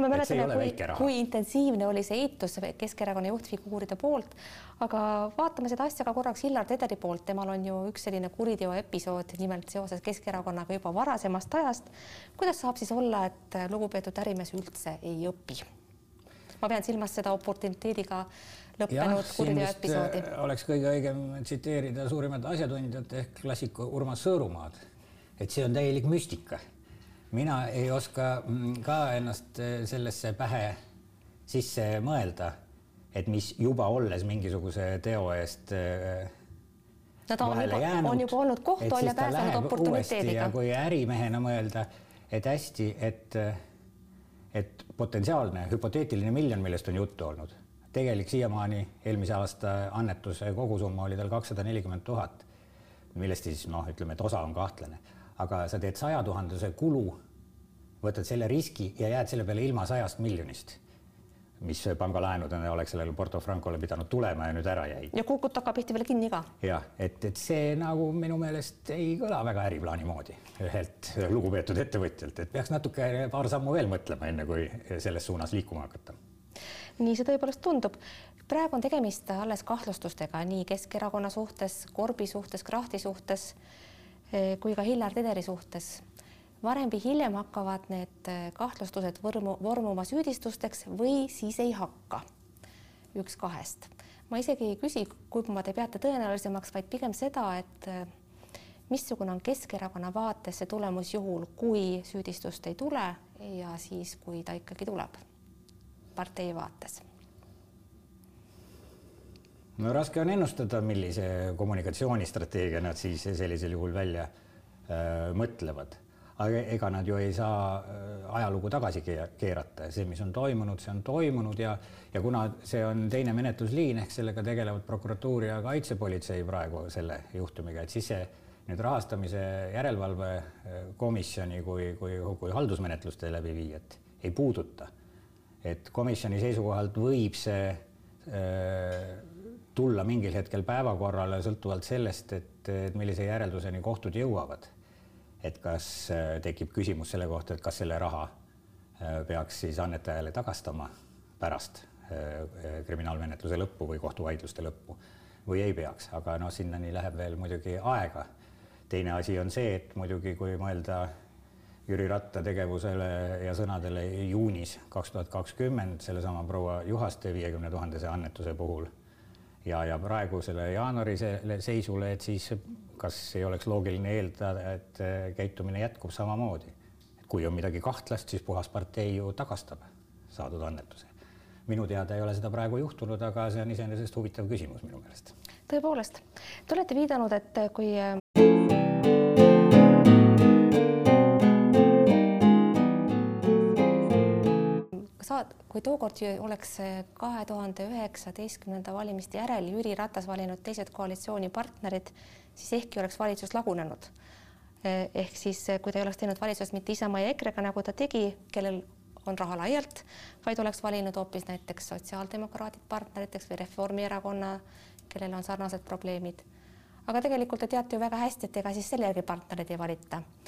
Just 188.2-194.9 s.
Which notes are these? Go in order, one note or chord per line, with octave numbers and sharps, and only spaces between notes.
F3 A3 C#4 E4 A4
C3 E3 G3
D3 G3 B3
D3 F3 A3 C4
C3 E3 G#3 B3 D4
A2 F#3 B3 D#4
D#3 G#3 B3
D3 G3 A#3
B2 G3 C4
B2 G#3 B3
C3 F3 A3 C4
G3 A#3 D#4
D#3 G#3 C#4 F4
E3 G3 B3 D#4
A2 F#3 B3
A#2 F#3 A3
E3 G3 C4 F4 G#4
A2 F3 A#3
C#3 E3 A3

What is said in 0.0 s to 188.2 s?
me mäletame, kui, kui intensiivne oli see eitus Keskerakonna juhtfiguuride poolt, aga vaatame seda asja ka korraks Hillar Tederi poolt, temal on ju üks selline kuriteoepisood nimelt seoses Keskerakonnaga juba varasemast ajast. kuidas saab siis olla, et lugupeetud ärimees üldse ei õpi? ma pean silmas seda oportuniteediga lõppenud kuriteoepisoodi. Äh, oleks kõige õigem tsiteerida suurimat asjatundjat ehk klassiku Urmas Sõõrumaad, et see on täielik müstika mina ei oska mm, ka ennast äh, sellesse pähe sisse mõelda, et mis juba olles mingisuguse teo eest äh, no ta on juba, on juba olnud kohtu all ja pääsenud oportuniteediga. kui ärimehena mõelda, et hästi, et, et potentsiaalne hüpoteetiline miljon, millest on juttu olnud, tegelik siiamaani eelmise aasta annetuse kogusumma oli tal kakssada nelikümmend tuhat, millest siis noh, ütleme, et osa on kahtlane aga sa teed saja tuhandese kulu, võtad selle riski ja jääd selle peale ilma sajast miljonist mis pangalaenudena oleks sellele Porto Francole pidanud tulema ja nüüd ära jäid. ja kukub tagapihti veel kinni ka. jah, et, et see nagu minu meelest ei kõla väga äriplaani moodi ühelt lugupeetud ettevõtjalt, et peaks natuke paar sammu veel mõtlema, enne kui selles suunas liikuma hakata. Nii see tõepoolest tundub. praegu on tegemist alles kahtlustustega nii Keskerakonna suhtes, Korbi suhtes, Krahti suhtes Eh, kui ka Hillar Tederi suhtes. varem või hiljem hakkavad need eh, kahtlustused vormu, vormuma süüdistusteks või siis ei hakka. üks kahest. ma isegi ei küsi, kumba te peate tõenäolisemaks, vaid pigem seda, et eh, missugune on Keskerakonna vaates see tulemus juhul, kui süüdistust ei tule ja siis, kui ta ikkagi tuleb partei vaates no raske on ennustada, millise kommunikatsioonistrateegia nad siis sellisel juhul välja äh, mõtlevad. aga ega nad ju ei saa äh, ajalugu tagasi keerata, see, mis on toimunud, see on toimunud ja ja kuna see on teine menetlusliin ehk sellega tegelevad prokuratuur ja kaitsepolitsei praegu selle juhtumiga, et siis see nüüd rahastamise järelevalve äh, komisjoni kui, kui, kui haldusmenetluste läbiviijat ei puuduta. Et komisjoni seisukohalt võib see äh, tulla mingil hetkel päevakorrale sõltuvalt sellest, et, et millise järelduseni kohtud jõuavad. et kas äh, tekib küsimus selle kohta, et kas selle raha äh, peaks siis annetajale tagastama pärast kriminaalmenetluse lõppu või kohtuvaidluste lõppu või ei peaks, aga noh, sinnani läheb veel muidugi aega. teine asi on see, et muidugi kui mõelda Jüri Ratta tegevusele ja sõnadele juunis kaks tuhat kakskümmend sellesama proua Juhaste viiekümne tuhandese annetuse puhul ja, ja praegusele jaanuari seisule, et siis kas ei oleks loogiline eeldada, et käitumine jätkub samamoodi. kui on midagi kahtlast, siis puhas partei ju tagastab saadud annetuse. minu teada ei ole seda praegu juhtunud, aga see on iseenesest huvitav küsimus minu meelest. Tõepoolest, te olete viidanud, et kui